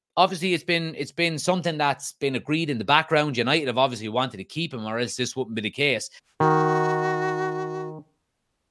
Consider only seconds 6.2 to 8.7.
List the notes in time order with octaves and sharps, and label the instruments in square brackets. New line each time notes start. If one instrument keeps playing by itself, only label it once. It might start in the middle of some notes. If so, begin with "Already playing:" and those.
[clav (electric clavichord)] D#3 [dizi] F#4